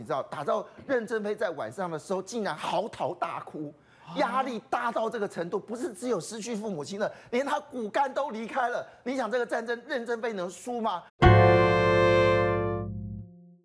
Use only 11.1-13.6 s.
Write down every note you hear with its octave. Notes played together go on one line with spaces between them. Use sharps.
A#1 G#2 F3 F4 F#4 A4 C5 D5